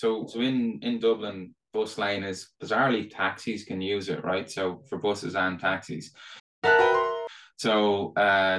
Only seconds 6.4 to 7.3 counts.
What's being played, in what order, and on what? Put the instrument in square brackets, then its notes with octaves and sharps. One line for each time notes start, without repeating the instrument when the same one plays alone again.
[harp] A#4 E5 F#6 [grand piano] F#5 A5
[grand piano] F#4 B4 G5
A#5 C6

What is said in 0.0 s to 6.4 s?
so so in in Dublin, bus lane is bizarrely taxis can use it, right? So for buses and taxis.